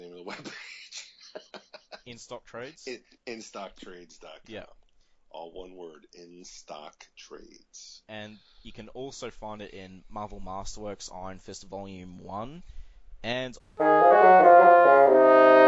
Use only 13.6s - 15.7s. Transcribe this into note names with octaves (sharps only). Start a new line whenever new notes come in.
D#3 G#4
F3
G#3 F#4
F#3
D#3
F3 F4
F#3
F3
C#3
C3 D#4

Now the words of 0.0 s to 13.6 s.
name of the webpage? In stock trades. in, stock instocktrades.com. Yeah. All one word, in stock trades. and you can also find it in Marvel Masterworks Iron Fist Volume 1. And